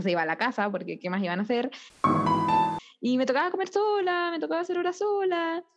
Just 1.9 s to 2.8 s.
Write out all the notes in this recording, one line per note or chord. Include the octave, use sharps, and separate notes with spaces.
G#1 G#2 E3 C#6
B5
A5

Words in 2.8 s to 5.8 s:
Y me tocaba comer sola, me tocaba hacer horas sola.